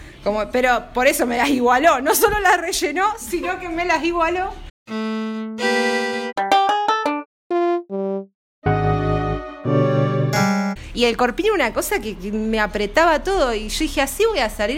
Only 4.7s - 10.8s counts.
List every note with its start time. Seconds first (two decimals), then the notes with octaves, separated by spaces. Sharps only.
4.88 A3
5.59 A#3 G4 B4
6.37 G3
6.52 G4
6.69 G#4
6.88 A4
7.06 D4
7.51 F4
7.91 G3
8.66 G#1 D4 F#4 G#4 D#5 F#5
9.65 B2 D3 G3 C#5 D5
10.33 G3 G#3